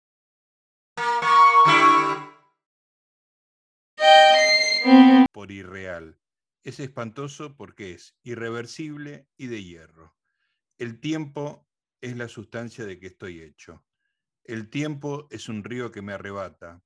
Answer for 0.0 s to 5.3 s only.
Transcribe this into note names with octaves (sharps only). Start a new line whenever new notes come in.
A#3
A#3 C#6
D3 G3 E4
D#5 G5
C7
B3 C4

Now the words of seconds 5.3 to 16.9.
por irreal, es espantoso porque es irreversible y de hierro. El tiempo es la sustancia de que estoy hecho. El tiempo es un río que me arrebata,